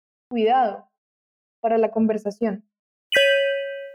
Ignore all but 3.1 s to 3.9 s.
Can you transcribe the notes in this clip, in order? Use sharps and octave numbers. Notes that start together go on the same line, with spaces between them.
C#5 G6 B6 D#7 F#7